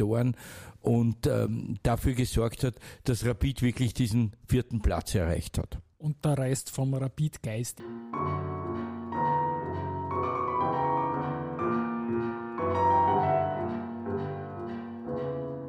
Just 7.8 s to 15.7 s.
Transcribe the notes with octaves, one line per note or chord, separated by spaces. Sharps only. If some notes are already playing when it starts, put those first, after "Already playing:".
Already playing: A#2
F#2 D3 C#6
A#2
E2 D3 A#5
F#2 C#3 E3
E2 B2 C#6
D6
C#6
B5
E2 C#3 E3 G5
A#5
C#6
D6
E2 D3
A#2 D6
A#2
F#2 E3 C#6
A#5
G5
G2 D3 F#5
E5
A#2
G2 D3
A#2
E2 C#3 E3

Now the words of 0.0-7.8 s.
Toren und ähm, dafür gesorgt hat, dass Rapid wirklich diesen vierten Platz erreicht hat. Und da reist vom Rapid-Geist